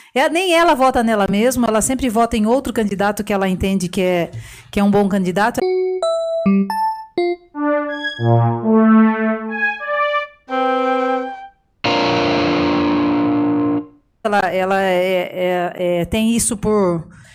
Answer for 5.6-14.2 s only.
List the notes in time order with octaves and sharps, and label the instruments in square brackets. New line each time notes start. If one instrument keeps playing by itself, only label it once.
[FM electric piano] F#4
E5
G3
A5
F4
[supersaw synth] D4
G#6
A#2
A3
G#5
D5
[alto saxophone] C4 [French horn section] B4 [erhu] G5
[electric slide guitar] D4 F4 A#4 C#5 F5 A#5